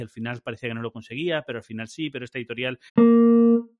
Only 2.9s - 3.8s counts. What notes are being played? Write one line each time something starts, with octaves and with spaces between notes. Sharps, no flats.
A#3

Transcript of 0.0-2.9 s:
al final parecía que no lo conseguía, pero al final sí, pero esta editorial